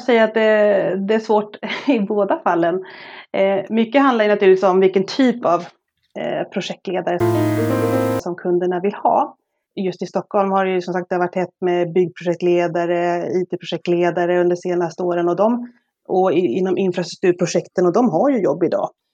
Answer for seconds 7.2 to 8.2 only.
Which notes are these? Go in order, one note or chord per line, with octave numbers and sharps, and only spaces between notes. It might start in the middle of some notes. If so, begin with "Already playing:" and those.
Already playing: A2 F3 F4
D#4
A#3
C4
A#3
C4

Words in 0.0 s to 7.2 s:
säga att det, det är svårt i båda fallen. Eh, mycket handlar naturligtvis om vilken typ av eh, projektledare